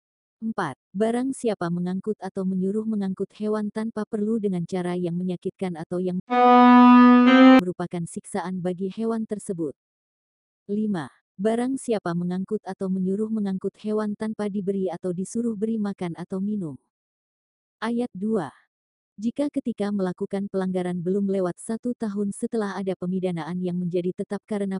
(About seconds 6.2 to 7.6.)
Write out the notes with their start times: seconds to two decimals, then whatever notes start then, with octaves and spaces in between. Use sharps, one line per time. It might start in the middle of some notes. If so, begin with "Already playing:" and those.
6.31 B3
7.27 C4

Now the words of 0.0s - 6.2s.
4. Barang siapa mengangkut atau menyuruh mengangkut hewan tanpa perlu dengan cara yang menyakitkan atau yang